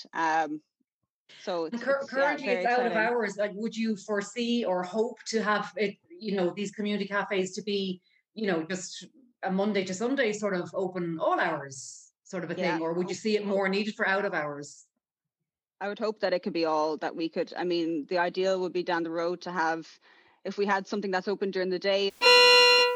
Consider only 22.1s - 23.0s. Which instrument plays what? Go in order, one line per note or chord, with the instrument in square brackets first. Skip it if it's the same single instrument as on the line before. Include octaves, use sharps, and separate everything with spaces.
[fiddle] B4 F6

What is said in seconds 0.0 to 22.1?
Um, so it's, cur- currently yeah, it's out exciting. of hours. Like, would you foresee or hope to have it, you know, these community cafes to be, you know, just a Monday to Sunday sort of open all hours? Sort of a yeah. thing, or would you see it more needed for out of hours? I would hope that it could be all that we could. I mean, the ideal would be down the road to have, if we had something that's open during the day